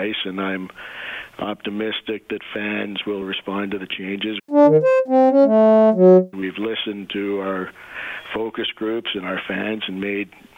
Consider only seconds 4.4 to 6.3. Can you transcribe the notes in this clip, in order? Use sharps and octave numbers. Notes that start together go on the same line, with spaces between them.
D4
D#3
C5
C4
C#4
A3
F#3